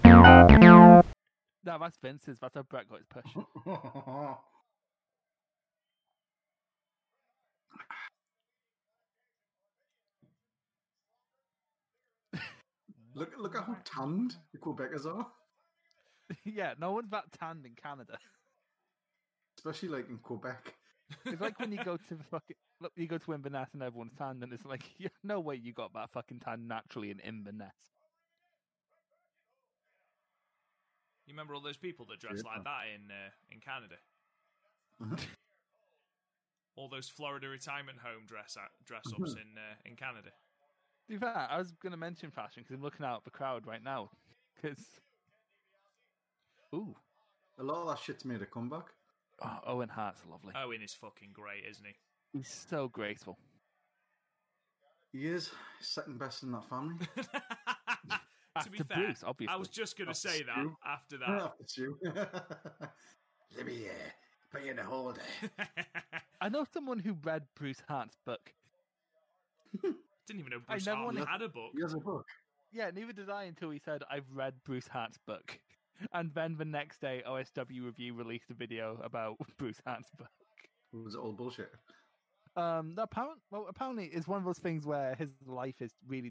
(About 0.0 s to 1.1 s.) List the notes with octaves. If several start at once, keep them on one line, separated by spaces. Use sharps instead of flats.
F2 A#3
C4 D#4 F#5
C#2 A3
F3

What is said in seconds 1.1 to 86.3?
no, that's Vince's. That's how Bret got his push. look, look at how tanned the Quebecers are, yeah, no one's that tanned in Canada. especially like in Quebec. It's like when you go to the fucking look, you go to Inverness and everyone's tanned, and it's like, yeah, no way you got that fucking tan naturally in Inverness. You remember all those people that dress Yeah. like that in uh, in Canada? All those Florida retirement home dress dress ups in uh, in Canada. To be fair, I was going to mention fashion because I'm looking out at the crowd right now. Because, ooh, A lot of that shit's made a comeback. oh, Owen Hart's lovely. Owen is fucking great, isn't he? He's so graceful. He is second best in that family. to be After fair, Bruce, obviously. I was just going to say that after that. After you. Let me uh, put in a holder. I know someone who read Bruce Hart's book. Didn't even know Bruce never Hart wanna- had a book. He has a book. Yeah, neither did I until he said, I've read Bruce Hart's book. And then the next day, OSW Review released a video about Bruce Hart's book. It was all bullshit. Um, the apparent, well, apparently, it's one of those things where his life is really